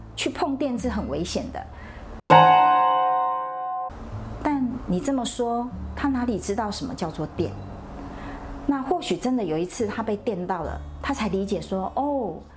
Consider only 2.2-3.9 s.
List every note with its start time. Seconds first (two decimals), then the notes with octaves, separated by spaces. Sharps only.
2.30 C5 F#5 G#5 A#5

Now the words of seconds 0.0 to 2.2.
去碰电是很危险的。”